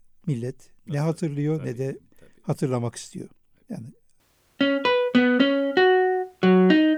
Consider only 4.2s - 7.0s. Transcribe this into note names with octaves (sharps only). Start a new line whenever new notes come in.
C#4
B4
B3
C#4
F#4
F#3
D#4